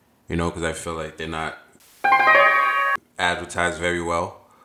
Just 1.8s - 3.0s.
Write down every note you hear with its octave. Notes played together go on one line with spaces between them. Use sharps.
G5
C6
G5
D#5
C#5